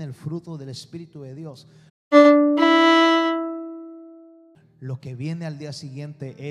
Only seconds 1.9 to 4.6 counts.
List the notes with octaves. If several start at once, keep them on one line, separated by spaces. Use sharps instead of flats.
D4
E4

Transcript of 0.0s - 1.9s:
el fruto del Espíritu de Dios,